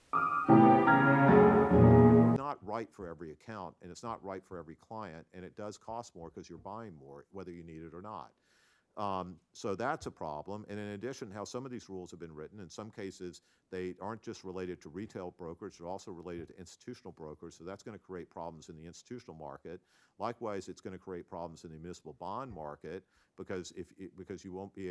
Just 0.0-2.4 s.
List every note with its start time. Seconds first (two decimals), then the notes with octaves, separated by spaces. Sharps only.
0.13 D6 D#6 F6
0.48 A2 C3 E3 B3 G4
0.87 C#3 A#5 F6 G#6
1.28 F#1 D2 G#4 A6
1.71 E2 A#2 F#3 D4 G#4